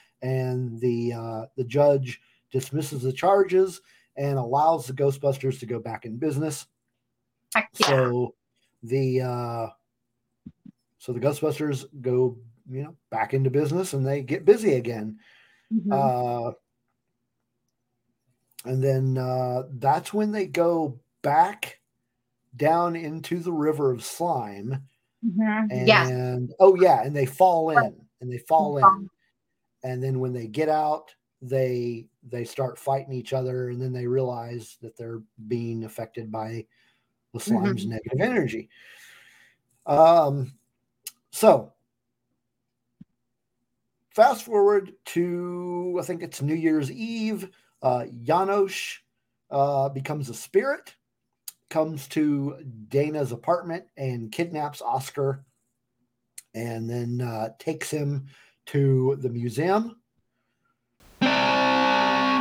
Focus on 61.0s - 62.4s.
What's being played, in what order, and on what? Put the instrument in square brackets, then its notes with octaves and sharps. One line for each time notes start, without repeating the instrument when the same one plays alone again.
[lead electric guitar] C4 D5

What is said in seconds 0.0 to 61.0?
and the uh, the judge dismisses the charges and allows the Ghostbusters to go back in business. Heck yeah. So the uh, so the Ghostbusters go you know back into business, and they get busy again. Mhm. Uh, and then uh, that's when they go back down into the river of slime. Mhm. And yes. oh yeah, and they fall in and they fall. in. And then when they get out, they they start fighting each other and then they realize that they're being affected by the slime's negative energy. Um so fast forward to I think it's New Year's Eve. Uh Janosz uh becomes a spirit comes to Dana's apartment and kidnaps Oscar and then uh, takes him to the museum.